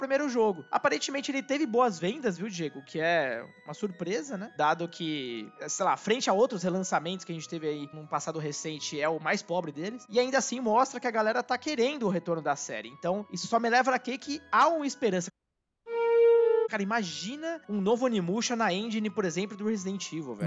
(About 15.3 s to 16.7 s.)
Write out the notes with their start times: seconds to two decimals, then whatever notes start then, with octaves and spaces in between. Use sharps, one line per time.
15.88 A#4
16.35 A4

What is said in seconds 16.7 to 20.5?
Cara, imagina um novo Onimusha na engine, por exemplo, do Resident Evil, velho.